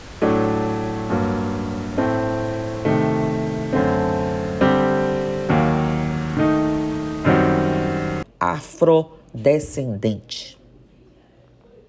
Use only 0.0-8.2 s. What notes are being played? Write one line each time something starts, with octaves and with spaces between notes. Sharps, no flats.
A2 F#3 A3 D4
G2 F#3 A#3
A2 A3 C4
C3 D#3 A3
F#2 D3 A3 C4
D3 G3 C4 G4
D#2 D#3 F#3 A#3
D#3 A3 D#4
F#2 D#3 G3 C4 F#4